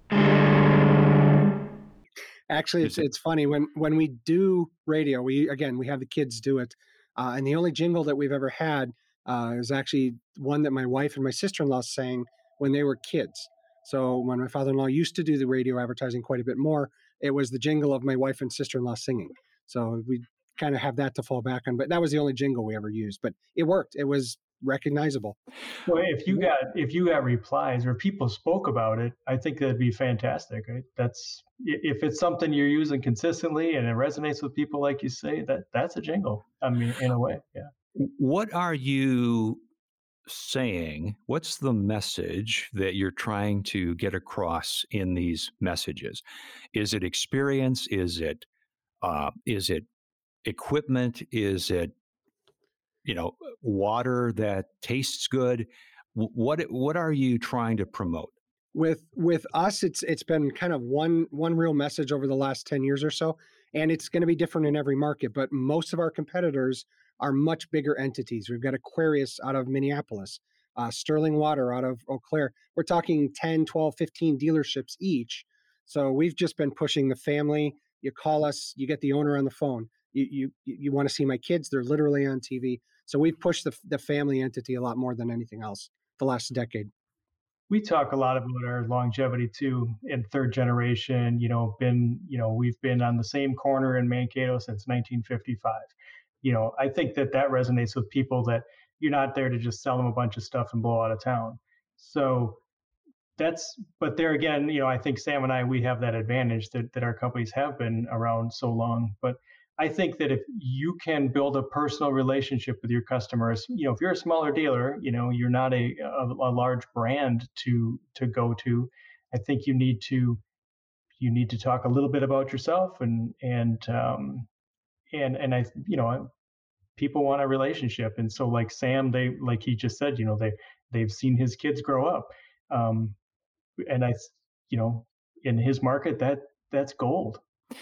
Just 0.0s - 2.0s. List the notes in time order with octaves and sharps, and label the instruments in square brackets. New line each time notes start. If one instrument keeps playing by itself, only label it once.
[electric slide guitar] D3 G3 G#3